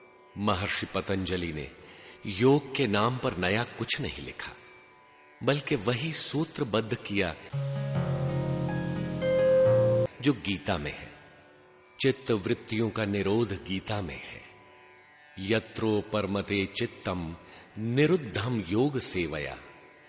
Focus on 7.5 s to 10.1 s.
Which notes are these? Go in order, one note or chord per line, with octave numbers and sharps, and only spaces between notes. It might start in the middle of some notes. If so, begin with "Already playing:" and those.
C#3
G#3
F1
D#4
G#5
G#3
C5
G#4
A#2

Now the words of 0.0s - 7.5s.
महर्षि पतंजलि ने योग के नाम पर नया कुछ नहीं लिखा, बल्कि वही सूत्रबद्ध किया